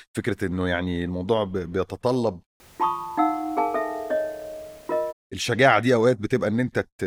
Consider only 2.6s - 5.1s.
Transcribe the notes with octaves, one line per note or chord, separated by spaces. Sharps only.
F4 A5 B5 C#6 D#6
D#4 F5 F#5 E6
G#4 A#4 F5 G#5 A5
A4 E5
C#5 D#5
F4 A#4 D#5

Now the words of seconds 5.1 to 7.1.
الشجاعة دي أوقات بتبقى إن أنت